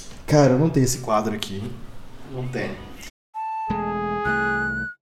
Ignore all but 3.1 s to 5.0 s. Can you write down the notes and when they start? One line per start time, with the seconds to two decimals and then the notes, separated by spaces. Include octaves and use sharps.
3.35 A5
3.70 E1 G#3 A3 G#4
4.25 C2 E3 A3 F#6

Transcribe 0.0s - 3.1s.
Cara, eu não tenho esse quadro aqui. Não tem.